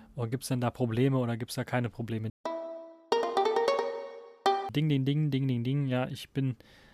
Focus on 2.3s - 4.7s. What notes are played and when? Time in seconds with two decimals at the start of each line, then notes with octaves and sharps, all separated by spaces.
2.45 E4
3.12 A#4
3.23 F4
3.37 G4
3.45 A4
3.56 A#4
3.68 C#5
3.79 A#4
4.46 G4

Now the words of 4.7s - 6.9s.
Ding, ding, ding, ding, ding, ding. Ja, ich bin,